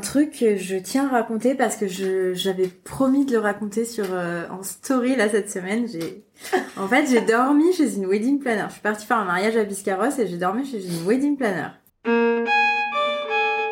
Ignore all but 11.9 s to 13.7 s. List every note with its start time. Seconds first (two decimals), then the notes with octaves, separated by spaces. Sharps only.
12.05 A#3
12.47 G#5
12.93 D5 D6
13.26 A4 G#5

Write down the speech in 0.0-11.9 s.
truc que je tiens à raconter parce que je j'avais promis de le raconter sur euh, en story là cette semaine. J'ai en fait j'ai dormi chez une wedding planner. Je suis partie faire un mariage à Biscarrosse et j'ai dormi chez une wedding planner.